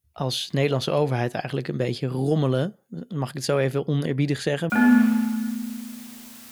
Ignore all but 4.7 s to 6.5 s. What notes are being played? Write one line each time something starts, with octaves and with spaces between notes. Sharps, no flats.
A3 B3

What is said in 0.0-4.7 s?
als Nederlandse overheid eigenlijk een beetje rommelen, mag ik het zo even oneerbiedig zeggen, een